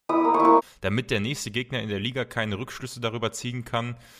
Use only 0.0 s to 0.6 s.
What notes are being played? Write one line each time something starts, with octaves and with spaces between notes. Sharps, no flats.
E4 D#6
A#3
C#6
E4
C#6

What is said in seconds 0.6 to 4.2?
damit der nächste Gegner in der Liga keine Rückschlüsse darüber ziehen kann,